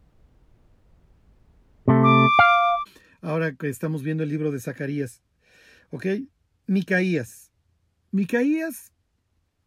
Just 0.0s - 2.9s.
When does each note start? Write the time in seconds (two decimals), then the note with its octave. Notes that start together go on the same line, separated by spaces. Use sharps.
1.88 C3 A3
2.03 D6
2.39 F5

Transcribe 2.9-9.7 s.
ahora que estamos viendo el libro de Zacarías. ¿Ok? Micaías. Micaías